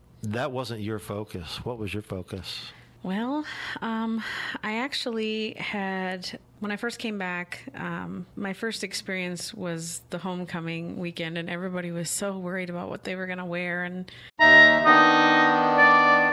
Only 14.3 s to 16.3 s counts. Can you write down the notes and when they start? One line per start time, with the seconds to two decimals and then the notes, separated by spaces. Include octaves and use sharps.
14.40 D#2 D#4 E5 A#5
14.86 D#3 B3 D4 D#4
15.77 D5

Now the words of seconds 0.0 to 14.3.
That wasn't your focus. What was your focus? Well, um, I actually had, when I first came back, um, my first experience was the homecoming weekend, and everybody was so worried about what they were going to wear and,